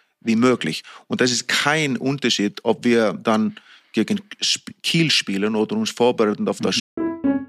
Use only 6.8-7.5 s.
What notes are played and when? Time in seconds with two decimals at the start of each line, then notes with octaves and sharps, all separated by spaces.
6.97 E4
7.24 C#4